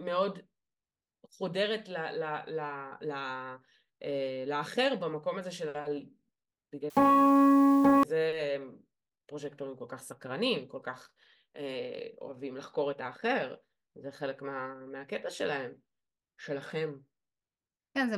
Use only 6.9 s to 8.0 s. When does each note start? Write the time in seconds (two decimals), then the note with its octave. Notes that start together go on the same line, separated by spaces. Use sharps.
6.97 C#4
7.84 C#4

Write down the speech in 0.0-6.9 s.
מאוד חודרת ל, ל, ל, ל, אה, לאחר במקום הזה של... בגלל